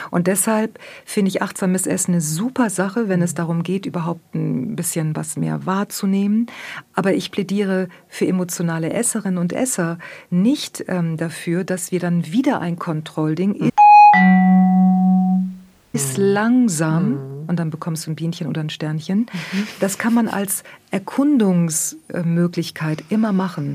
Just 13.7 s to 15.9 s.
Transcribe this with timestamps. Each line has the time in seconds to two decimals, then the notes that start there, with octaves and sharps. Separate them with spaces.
13.78 G#5
14.14 F#3